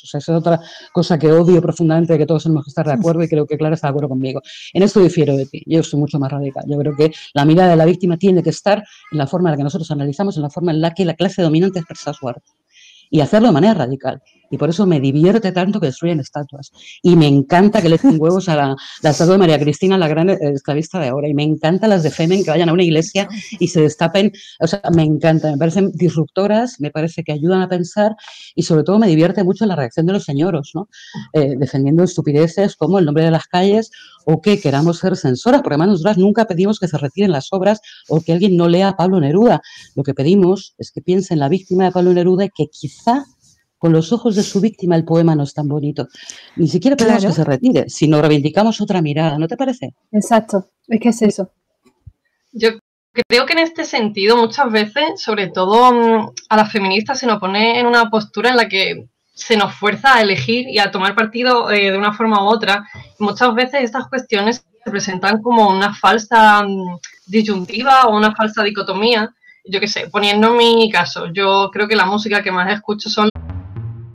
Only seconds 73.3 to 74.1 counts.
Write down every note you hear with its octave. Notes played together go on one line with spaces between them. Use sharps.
E2
F#2
G2
A#2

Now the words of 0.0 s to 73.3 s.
O sea, esa es otra cosa que odio profundamente de que todos tenemos que estar de acuerdo y creo que Clara está de acuerdo conmigo. En esto difiero de ti. Yo soy mucho más radical. Yo creo que la mirada de la víctima tiene que estar en la forma en la que nosotros analizamos, en la forma en la que la clase dominante expresa su arte. Y hacerlo de manera radical. Y por eso me divierte tanto que destruyen estatuas. Y me encanta que le den huevos a la, estatua de María Cristina, la gran esclavista de ahora. Y me encanta las de Femen que vayan a una iglesia y se destapen. O sea, me encanta, me parecen disruptoras, me parece que ayudan a pensar y sobre todo me divierte mucho la reacción de los señoros, ¿no? Eh, defendiendo estupideces como el nombre de las calles o que queramos ser censoras, porque además nosotras nunca pedimos que se retiren las obras o que alguien no lea a Pablo Neruda. Lo que pedimos es que piense en la víctima de Pablo Neruda y que quizá con los ojos de su víctima el poema no es tan bonito. Ni siquiera pedimos que se retire, sino reivindicamos otra mirada, ¿no te parece? Exacto, es que es eso. Yo creo que en este sentido muchas veces, sobre todo mm, a las feministas, se nos pone en una postura en la que se nos fuerza a elegir y a tomar partido eh, de una forma u otra. muchas veces estas cuestiones se presentan como una falsa mm, disyuntiva o una falsa dicotomía yo qué sé, poniendo mi caso, yo creo que la música que más escucho son